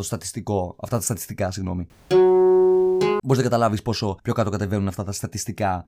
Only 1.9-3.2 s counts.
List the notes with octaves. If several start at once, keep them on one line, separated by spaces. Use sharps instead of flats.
F#3
G#3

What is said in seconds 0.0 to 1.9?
το στατιστικό, αυτά τα στατιστικά, συγγνώμη.